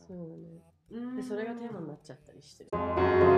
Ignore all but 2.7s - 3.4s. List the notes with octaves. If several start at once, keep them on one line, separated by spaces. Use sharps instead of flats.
F2 G#3
F#2 F#4
C#3 F3 G#3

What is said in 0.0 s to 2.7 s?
そうだね。ーでそれがテーマになっちゃったりしてる。